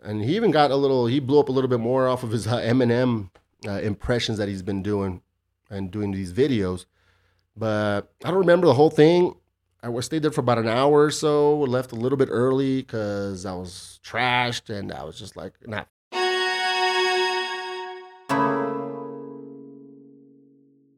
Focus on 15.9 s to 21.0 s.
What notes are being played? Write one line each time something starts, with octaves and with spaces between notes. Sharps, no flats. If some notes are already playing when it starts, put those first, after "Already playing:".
F#4 A#5 G#6
C#3 A3 A#3 E4 G#4